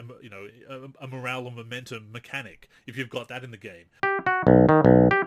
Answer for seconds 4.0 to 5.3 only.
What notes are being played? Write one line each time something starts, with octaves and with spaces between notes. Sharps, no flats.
G4
F#4
B1
D#3
B1
G4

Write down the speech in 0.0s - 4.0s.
you know a, a morale and momentum mechanic if you've got that in the game